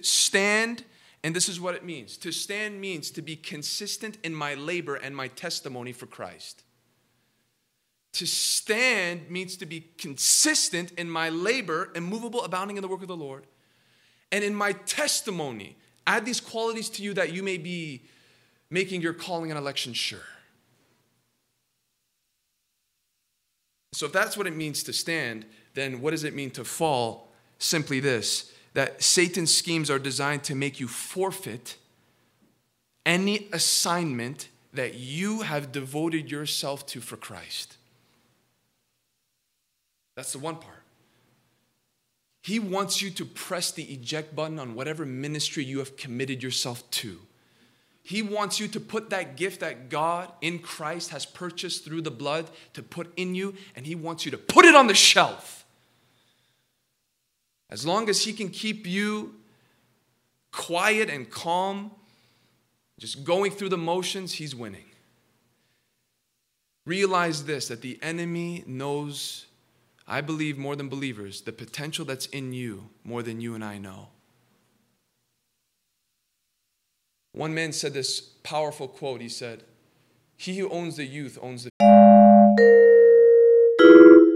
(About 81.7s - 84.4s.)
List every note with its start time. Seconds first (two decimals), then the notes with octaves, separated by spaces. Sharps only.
81.80 G#3 D5 F5
82.58 A#4 C5
83.79 E4 F4 G#4 B4